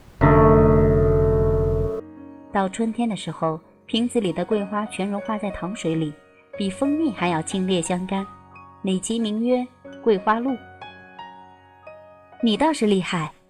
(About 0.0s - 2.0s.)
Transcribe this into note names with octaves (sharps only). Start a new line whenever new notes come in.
F1 F#2 D3 A3 D#5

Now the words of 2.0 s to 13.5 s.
到春天的时候，瓶子里的桂花全融化在糖水里，比蜂蜜还要清冽香甘，美其名曰桂花露。你倒是厉害，